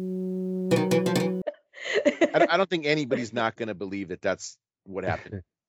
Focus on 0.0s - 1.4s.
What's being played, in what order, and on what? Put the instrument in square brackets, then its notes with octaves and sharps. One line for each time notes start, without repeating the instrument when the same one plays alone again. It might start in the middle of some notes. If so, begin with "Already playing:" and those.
Already playing: [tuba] F#3
[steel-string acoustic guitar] E3
D#3
E3
F3
D#3
E3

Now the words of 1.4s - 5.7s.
I, don't- I don't think anybody's not going to believe that that's what happened.